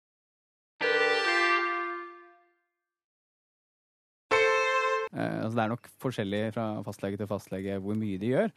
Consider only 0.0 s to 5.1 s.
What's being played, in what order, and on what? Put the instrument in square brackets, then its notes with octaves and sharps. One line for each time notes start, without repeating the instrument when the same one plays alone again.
[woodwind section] D3 A#4 B4 [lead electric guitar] G4 [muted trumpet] A5
[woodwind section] F4 [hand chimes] D6 G6 C7
[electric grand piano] A4 C#7 [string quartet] C5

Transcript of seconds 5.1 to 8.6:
Eh, altså det er nok forskjellig fra fastlege til fastlege hvor mye de gjør.